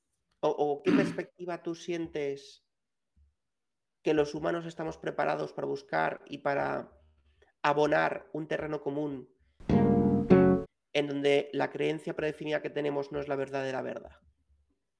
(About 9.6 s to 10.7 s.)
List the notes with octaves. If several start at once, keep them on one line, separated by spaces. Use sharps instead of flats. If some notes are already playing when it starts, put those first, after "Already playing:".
C#2 G2 A#3
F#2 C#3 F#3 A3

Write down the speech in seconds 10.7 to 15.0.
en donde la creencia predefinida que tenemos no es la verdadera verdad?